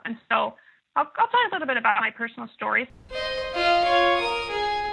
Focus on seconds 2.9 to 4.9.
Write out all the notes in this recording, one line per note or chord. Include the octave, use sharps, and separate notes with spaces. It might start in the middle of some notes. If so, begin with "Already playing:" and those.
C5 D#5
F4 D#5
F4 C#5
A#4 D#6
G#4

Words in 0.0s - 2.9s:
And so, I'll, I'll tell you a little bit about my personal story.